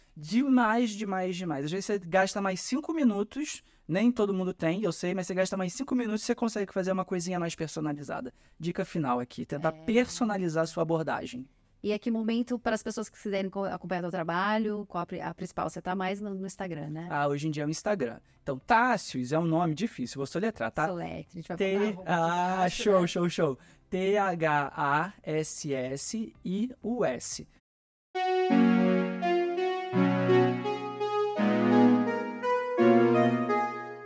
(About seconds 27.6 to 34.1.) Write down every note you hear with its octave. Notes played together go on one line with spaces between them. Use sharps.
F#4
F#3 A#3 C#4
F4
F#4
B2 F#3 C#4
F#4
G#4
G#4
A#2 G#3 B3 D#4
G#4
A#4
B4
B2 A#3 F4 C#5
D#5
G#4